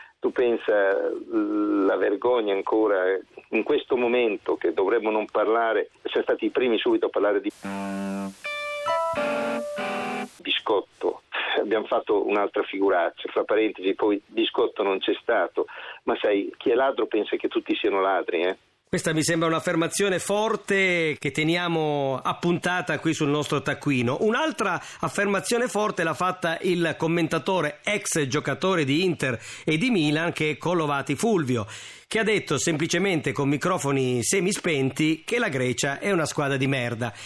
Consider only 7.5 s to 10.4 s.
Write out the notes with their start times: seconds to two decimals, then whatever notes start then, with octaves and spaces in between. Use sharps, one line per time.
7.64 G2
8.45 D5
8.86 E5 B5 E6
9.17 A3 A#3 C#4 D5
9.78 G#3 B3 G4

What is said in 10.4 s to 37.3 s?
biscotto, abbiamo fatto un'altra figuraccia, fra parentesi poi biscotto non c'è stato, ma sai chi è ladro pensa che tutti siano ladri, eh? Questa mi sembra un'affermazione forte che teniamo appuntata qui sul nostro taccuino. Un'altra affermazione forte l'ha fatta il commentatore ex giocatore di Inter e di Milan che è Collovati Fulvio, che ha detto semplicemente con microfoni semispenti che la Grecia è una squadra di merda.